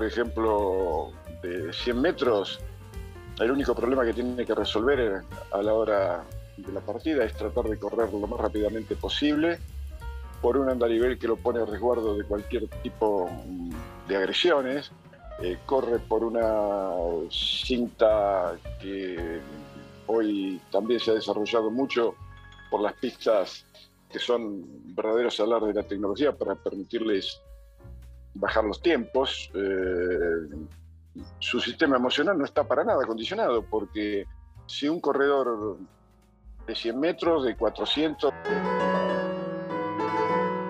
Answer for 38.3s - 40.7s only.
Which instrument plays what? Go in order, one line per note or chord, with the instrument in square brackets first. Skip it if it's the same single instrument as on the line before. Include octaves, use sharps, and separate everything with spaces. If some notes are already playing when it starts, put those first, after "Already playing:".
Already playing: [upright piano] E2
G#4
F#3 A4
B4
F#3 C#5
D5
E3 C#5
E3
G#2 B4
E3 A4
B4
A4
F#3 B4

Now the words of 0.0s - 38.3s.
ejemplo, de 100 metros, el único problema que tiene que resolver a la hora de la partida es tratar de correr lo más rápidamente posible por un andarivel que lo pone a resguardo de cualquier tipo de agresiones, eh, corre por una cinta que hoy también se ha desarrollado mucho por las pistas que son verdaderos alar de la tecnología para permitirles bajar los tiempos. Eh, su sistema emocional no está para nada condicionado porque si un corredor de 100 metros, de 400